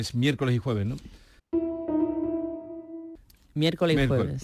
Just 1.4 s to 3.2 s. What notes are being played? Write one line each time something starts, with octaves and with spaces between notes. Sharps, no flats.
E4
D#4
E4
E4